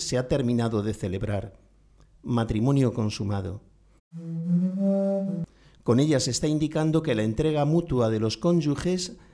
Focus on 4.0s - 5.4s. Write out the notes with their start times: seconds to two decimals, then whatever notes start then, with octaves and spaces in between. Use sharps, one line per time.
4.13 E3
4.44 F3
4.59 F#3
4.71 F#3
4.75 G3
5.26 E3